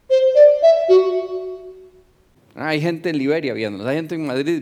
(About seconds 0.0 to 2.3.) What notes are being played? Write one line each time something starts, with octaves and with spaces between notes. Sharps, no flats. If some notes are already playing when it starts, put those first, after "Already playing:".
C5
D5
E5
F#4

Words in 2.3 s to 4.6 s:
Hay gente en Liberia viéndonos, hay gente en Madrid